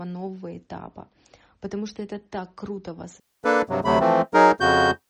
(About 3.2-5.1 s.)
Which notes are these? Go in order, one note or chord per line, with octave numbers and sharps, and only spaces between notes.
A#3 D4 A4 B4
G2 C3 F#3
D2 C3 F#3 A3 B5
E3 F3 A3 C4
F#3 D#4 G#4 A#4
F2 C#3 F#4 G6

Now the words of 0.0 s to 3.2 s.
нового этапа. Потому что это так круто вас